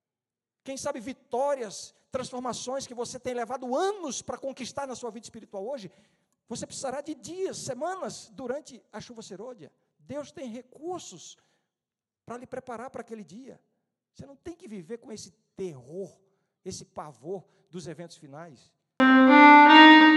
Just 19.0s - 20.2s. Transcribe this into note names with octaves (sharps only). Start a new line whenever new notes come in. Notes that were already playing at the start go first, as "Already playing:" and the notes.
Already playing: C4
D4
D#4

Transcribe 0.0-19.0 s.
Quem sabe vitórias, transformações que você tem levado anos para conquistar na sua vida espiritual hoje, você precisará de dias, semanas durante a chuva serôdia. Deus tem recursos para lhe preparar para aquele dia. Você não tem que viver com esse terror, esse pavor dos eventos finais.